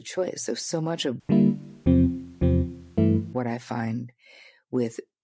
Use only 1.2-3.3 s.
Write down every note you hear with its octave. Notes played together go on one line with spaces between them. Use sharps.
D3 G3 A#3 E4
E2 C3 F3 C4
E2 C3 F3 C4
G2 E3 A3 E4